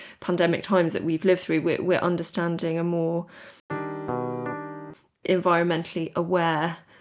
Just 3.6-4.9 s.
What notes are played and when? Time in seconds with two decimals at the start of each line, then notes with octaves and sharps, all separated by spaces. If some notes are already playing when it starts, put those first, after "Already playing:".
3.70 D#3 G3 D4
4.08 B2
4.46 D4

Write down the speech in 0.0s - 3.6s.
pandemic times that we've lived through. We're, we're understanding a more